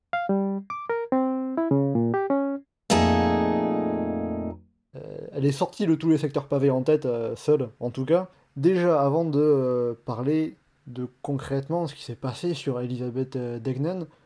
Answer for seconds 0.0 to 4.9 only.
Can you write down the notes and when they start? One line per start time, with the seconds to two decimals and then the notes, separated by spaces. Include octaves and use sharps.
0.13 F5
0.29 G3
0.70 D6
0.90 A#4
1.12 C4
1.57 E4
1.71 C#3
1.95 A#2
2.14 G4
2.30 C#4
2.90 F2 A#2 A3 D#4 G#4 A5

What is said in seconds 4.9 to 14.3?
elle est sortie de tous les secteurs pavés en tête, euh, seule, en tout cas. Déjà, avant de euh, parler de concrètement ce qui s'est passé sur Elisabeth Degnen,